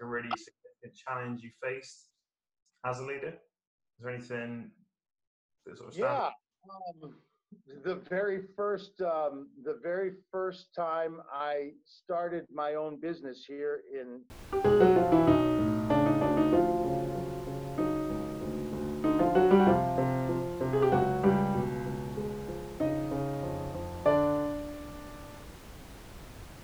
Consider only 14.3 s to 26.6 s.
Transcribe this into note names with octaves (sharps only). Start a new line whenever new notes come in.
G4
B1 G#3 G#4
F#3 F#4
F3 F#3 F4
E3 E4
B1 D#4
A2
C#3 D4
D#4
D2 D4
D#4
D2 F3 F4
C#3
F#3
C#3
F#3 D#4
C#2
D2
D2
D3 D#4
F3 F4
F#3 F#4
G3 G4
F#4
C3 F3 F4
C3
F3
C3
G#4
G4
C#2 F#3 F#4
C#2 G3 G4
B2
C#2
G#3
F3
C#3 D#4 D#5
C#3
F2
F2
D3 D4 D5